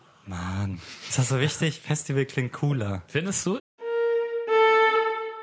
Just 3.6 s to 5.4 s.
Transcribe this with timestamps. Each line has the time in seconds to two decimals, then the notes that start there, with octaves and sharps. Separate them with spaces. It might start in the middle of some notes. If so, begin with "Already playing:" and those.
3.81 A#4
4.49 A4